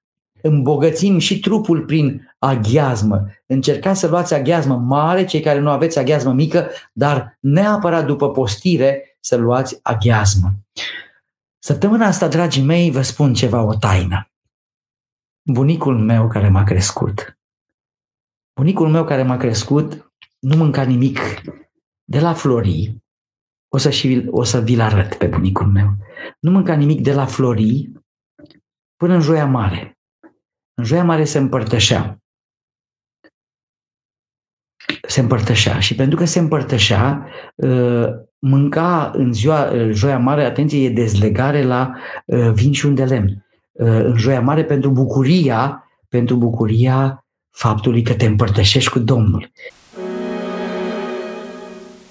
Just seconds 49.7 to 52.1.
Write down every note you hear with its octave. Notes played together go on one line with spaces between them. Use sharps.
F#3 A3 B3 G4 D#5 G#5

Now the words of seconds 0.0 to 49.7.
îmbogățim și trupul prin aghiazmă. Încercați să luați aghiazmă mare, cei care nu aveți aghiazmă mică, dar neapărat după postire să luați aghiazmă. Săptămâna asta, dragii mei, vă spun ceva, o taină. Bunicul meu care m-a crescut, bunicul meu care m-a crescut nu mânca nimic de la Florii, o să, și, o să vi-l arăt pe bunicul meu. Nu mânca nimic de la Florii până în Joia Mare. În Joia Mare se împărtășea. Se împărtășea și pentru că se împărtășea, uh, mânca în ziua, uh, Joia Mare, atenție, e dezlegare la uh, vin și un de lemn. În Joia Mare pentru bucuria, pentru bucuria faptului că te împărtășești cu Domnul.